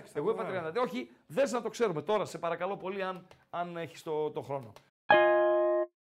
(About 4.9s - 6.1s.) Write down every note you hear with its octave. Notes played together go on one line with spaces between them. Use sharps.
F4 D#5 G#5